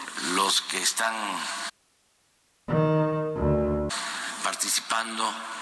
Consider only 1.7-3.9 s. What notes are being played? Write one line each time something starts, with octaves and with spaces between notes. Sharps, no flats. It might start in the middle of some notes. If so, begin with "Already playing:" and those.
D#3
D2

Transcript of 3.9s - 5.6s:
participando